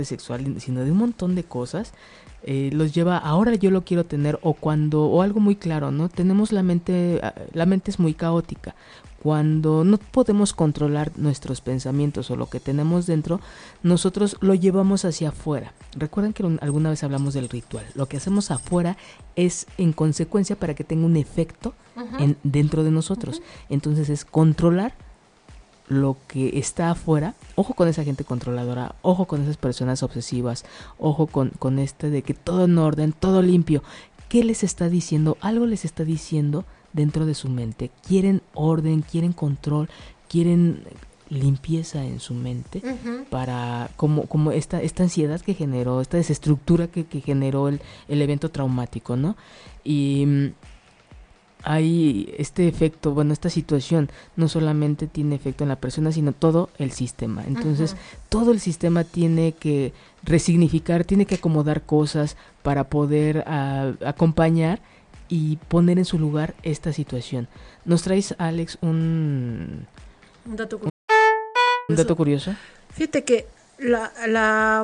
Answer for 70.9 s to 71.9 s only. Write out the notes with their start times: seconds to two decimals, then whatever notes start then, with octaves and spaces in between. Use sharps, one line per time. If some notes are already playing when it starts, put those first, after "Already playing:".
71.10 A4
71.56 B4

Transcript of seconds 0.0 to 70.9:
sexual, sino de un montón de cosas, eh, los lleva ahora yo lo quiero tener o cuando o algo muy claro no tenemos la mente ah, la mente es muy caótica. Cuando no podemos controlar nuestros pensamientos o lo que tenemos dentro nosotros lo llevamos hacia afuera. Recuerden que alguna vez hablamos del ritual. Lo que hacemos afuera es en consecuencia para que tenga un efecto en, dentro de nosotros. Entonces es controlar lo que está afuera, ojo con esa gente controladora, ojo con esas personas obsesivas, ojo con, con este de que todo en orden, todo limpio. ¿Qué les está diciendo? Algo les está diciendo dentro de su mente. Quieren orden, quieren control, quieren limpieza en su mente para como como esta esta ansiedad que generó esta desestructura que, que generó el, el evento traumático no y hay este efecto, bueno, esta situación no solamente tiene efecto en la persona, sino todo el sistema. Entonces, todo el sistema tiene que resignificar, tiene que acomodar cosas para poder ah, acompañar y poner en su lugar esta situación. ¿Nos traes, Alex, un, un, dato, curioso?